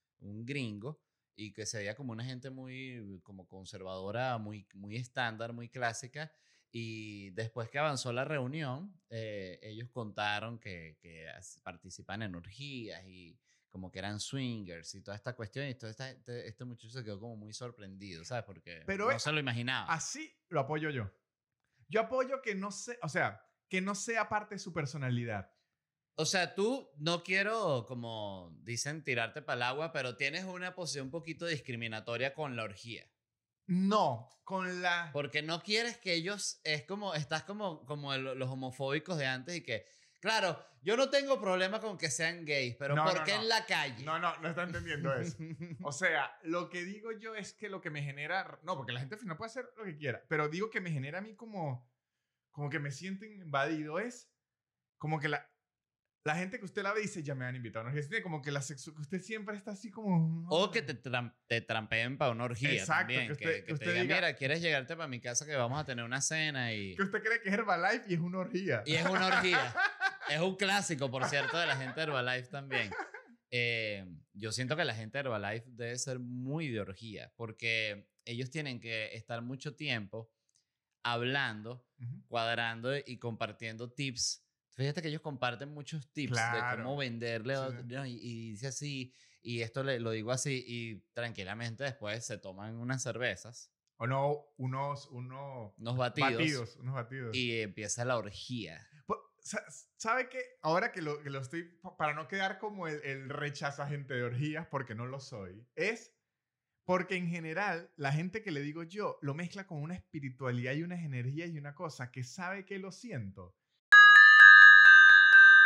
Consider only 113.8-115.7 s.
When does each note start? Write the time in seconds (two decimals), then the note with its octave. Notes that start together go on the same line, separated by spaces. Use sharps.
113.92 D#6 G#6
114.16 A6
114.40 G6 G#6
114.62 G#6
114.85 D#6 G6
115.09 G#6
115.33 G6